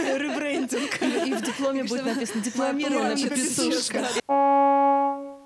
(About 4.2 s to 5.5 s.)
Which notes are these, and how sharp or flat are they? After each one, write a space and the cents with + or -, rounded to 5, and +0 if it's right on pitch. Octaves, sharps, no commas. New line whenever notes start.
C#4 +5